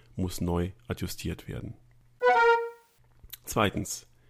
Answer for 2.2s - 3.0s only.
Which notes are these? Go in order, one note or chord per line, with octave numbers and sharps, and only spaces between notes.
B4
F#5
A#4